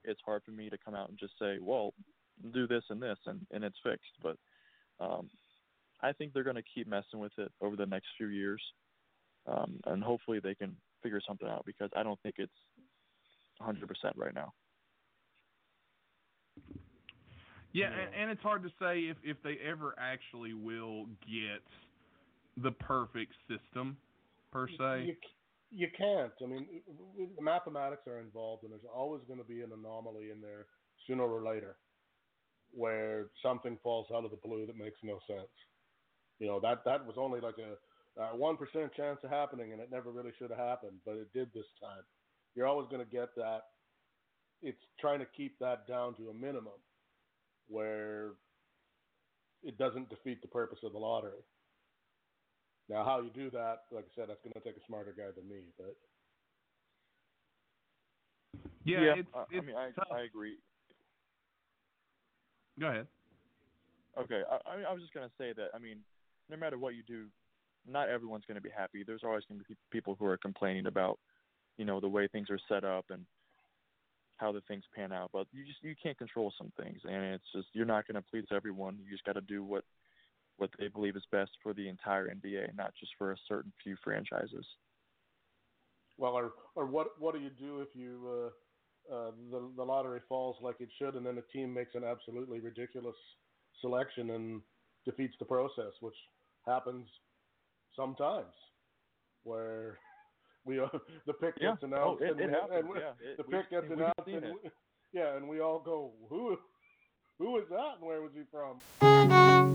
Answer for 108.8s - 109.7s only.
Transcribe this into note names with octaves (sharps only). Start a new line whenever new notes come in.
C#3 G#4
F#3
F#4
C#4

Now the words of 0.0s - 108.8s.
It's hard for me to come out and just say, "Well, do this and this," and and it's fixed. But um, I think they're going to keep messing with it over the next few years, um, and hopefully they can figure something out because I don't think it's 100% right now. Yeah, and, and it's hard to say if if they ever actually will get the perfect system per se. You, you can't. I mean, the mathematics are involved, and there's always going to be an anomaly in there sooner or later, where something falls out of the blue that makes no sense. You know that that was only like a one percent chance of happening, and it never really should have happened, but it did this time. You're always going to get that. It's trying to keep that down to a minimum, where it doesn't defeat the purpose of the lottery. Now, how you do that, like I said, that's going to take a smarter guy than me. But Yeah, it's, uh, it's I mean, I tough. I agree. Go ahead. Okay, I, I mean, I was just gonna say that. I mean, no matter what you do, not everyone's gonna be happy. There's always gonna be people who are complaining about, you know, the way things are set up and how the things pan out. But you just you can't control some things, and it's just you're not gonna please everyone. You just got to do what what they believe is best for the entire NBA, not just for a certain few franchises. well, or or what what do you do if you uh, uh, the the lottery falls like it should, and then the team makes an absolutely ridiculous selection and defeats the process, which happens sometimes, where We uh, the pick Yeah. gets announced oh, it, and, it and, happens. we- yeah, the pick gets announced and we, yeah, and we all go, who who was that and where was he from?